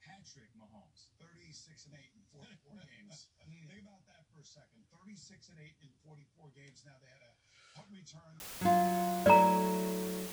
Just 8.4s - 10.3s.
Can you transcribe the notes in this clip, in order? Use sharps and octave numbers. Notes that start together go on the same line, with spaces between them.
F#3 F4
F#3 A3 E4 D5 A#5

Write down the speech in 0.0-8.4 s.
Patrick Mahomes, 36 and 8 in 44 games. Think about that for a second. 36 and 8 in 44 games. Now they had a.